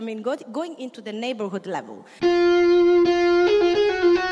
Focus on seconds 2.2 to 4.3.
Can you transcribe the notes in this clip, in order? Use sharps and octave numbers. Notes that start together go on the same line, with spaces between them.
F4
F4
G#4
F4
G#4
F#4
F4
F#4